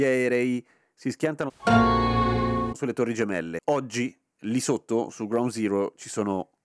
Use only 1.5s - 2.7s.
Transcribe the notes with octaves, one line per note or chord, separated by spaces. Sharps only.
A#1 F2 A#3 F#4 G#4 F5 C#6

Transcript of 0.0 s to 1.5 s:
aerei si schiantano